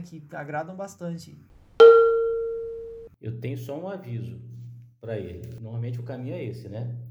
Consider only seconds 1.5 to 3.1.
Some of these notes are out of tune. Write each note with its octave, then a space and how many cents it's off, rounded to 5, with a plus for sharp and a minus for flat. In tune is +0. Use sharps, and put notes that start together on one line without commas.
A#4 -30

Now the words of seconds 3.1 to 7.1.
Eu tenho só um aviso para ele. Normalmente o caminho é esse, né?